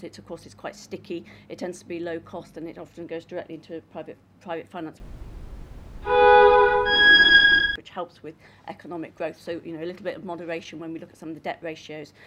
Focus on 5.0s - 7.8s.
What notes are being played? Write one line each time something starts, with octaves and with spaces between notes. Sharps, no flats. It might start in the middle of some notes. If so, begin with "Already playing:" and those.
G#4 B4
G#6